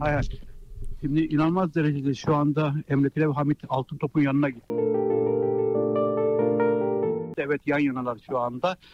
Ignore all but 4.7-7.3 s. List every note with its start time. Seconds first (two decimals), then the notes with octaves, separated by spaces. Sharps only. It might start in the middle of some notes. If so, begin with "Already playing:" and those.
Already playing: A#2 A3 D4 F4 A#4
4.78 A4
4.94 G4
5.10 A#2 A3 D4 F4 A4
5.26 A#4
5.43 G4
5.58 A4
5.74 A#2 A3 D4 F4 D5
5.96 D5
6.17 A4
6.39 A#2 A3 D4 F4 A#4
6.60 A#4
6.81 G4
7.02 G2 E3 A#3 F4 A4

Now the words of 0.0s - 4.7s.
Hayır. Şimdi inanılmaz derecede şu anda Emre Tile ve Hamit Altın Top'un yanına gitti.